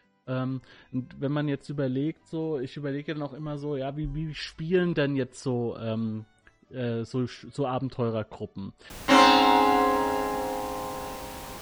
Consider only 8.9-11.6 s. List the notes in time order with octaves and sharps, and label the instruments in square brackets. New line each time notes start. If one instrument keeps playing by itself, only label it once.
[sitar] G#2 C4 C#4